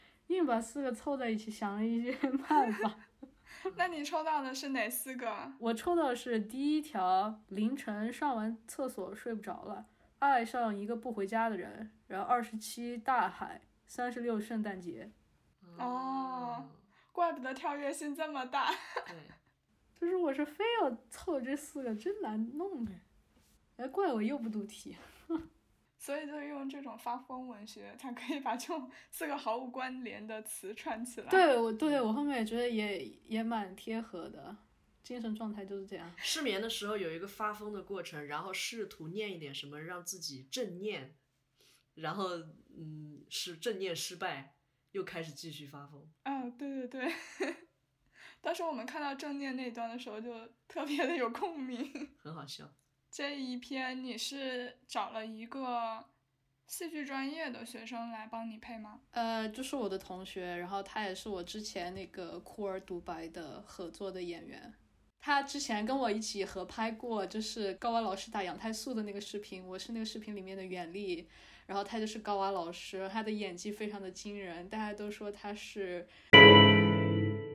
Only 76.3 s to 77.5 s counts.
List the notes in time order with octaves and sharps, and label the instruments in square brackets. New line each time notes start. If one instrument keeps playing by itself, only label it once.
[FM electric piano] G#2 C#3 E3 [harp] A4 B5 [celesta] B6 D7 F#7